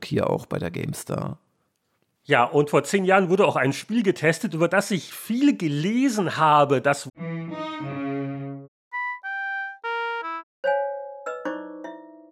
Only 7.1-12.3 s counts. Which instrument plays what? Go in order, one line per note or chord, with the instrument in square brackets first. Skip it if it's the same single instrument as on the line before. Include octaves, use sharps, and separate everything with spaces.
[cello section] E3
D#4
C#3
[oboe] B5
G5
A#4
E4
[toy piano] C5 C#5 F5 G#5
B4 D#5 E6
D#4 E4 C5 D5 C#6 D6
E4 E5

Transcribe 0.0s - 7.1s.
hier auch bei der GameStar. Ja, und vor zehn Jahren wurde auch ein Spiel getestet, über das ich viel gelesen habe. Das